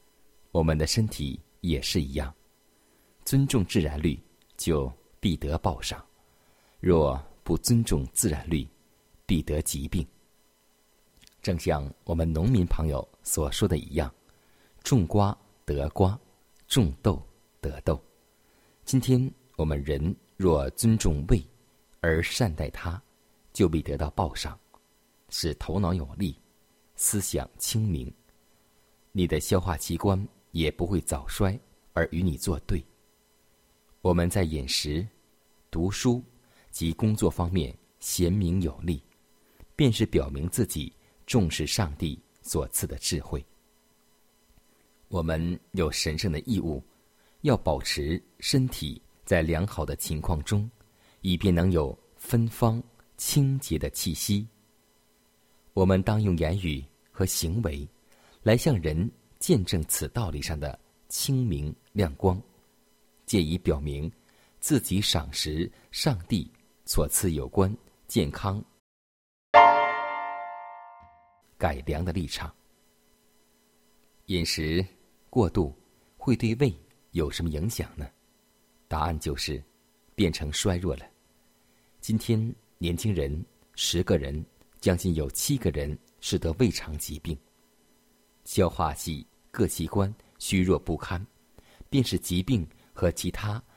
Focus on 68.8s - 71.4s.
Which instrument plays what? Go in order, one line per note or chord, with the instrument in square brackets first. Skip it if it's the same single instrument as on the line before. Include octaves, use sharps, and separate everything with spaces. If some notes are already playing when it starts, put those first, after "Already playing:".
[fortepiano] D5 F5 A5 A#5 C6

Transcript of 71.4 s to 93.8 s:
改良的立场。饮食过度会对胃有什么影响呢？答案就是变成衰弱了。今天年轻人十个人将近有七个人是得胃肠疾病，消化系各器官。虚弱不堪，便是疾病和其他